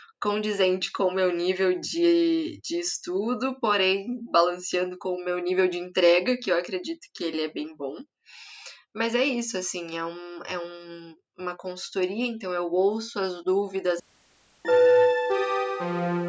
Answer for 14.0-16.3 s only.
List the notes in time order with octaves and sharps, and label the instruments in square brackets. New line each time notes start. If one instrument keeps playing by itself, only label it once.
[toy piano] E4 B4 [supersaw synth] A5 A6
[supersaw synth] G4 D#6
F3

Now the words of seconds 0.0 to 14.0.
condizente com o meu nível de, de estudo, porém balanceando com o meu nível de entrega, que eu acredito que ele é bem bom. Mas é isso, assim, é, um, é um, uma consultoria, então eu ouço as dúvidas,